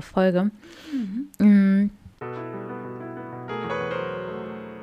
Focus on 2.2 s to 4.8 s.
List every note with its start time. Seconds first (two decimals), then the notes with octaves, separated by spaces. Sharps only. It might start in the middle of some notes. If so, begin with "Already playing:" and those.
2.21 B2 A4 B4
2.36 E4
2.53 G3
2.69 B3
2.85 B2
3.00 E4
3.17 B3
3.32 B2
3.48 A3 G#4 A#4
3.64 E2
3.70 B4 C#5
3.80 E2
3.91 A#4 C5
3.97 F#3
4.13 F#3
4.28 A3
4.44 A3